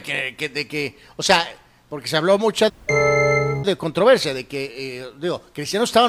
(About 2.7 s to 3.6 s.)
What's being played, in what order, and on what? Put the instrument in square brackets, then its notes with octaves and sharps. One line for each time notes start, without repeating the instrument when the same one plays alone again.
[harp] C#2 [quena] A4 [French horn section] D5 [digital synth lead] C7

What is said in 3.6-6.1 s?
de controversia, de que, eh, digo, Cristiano estaba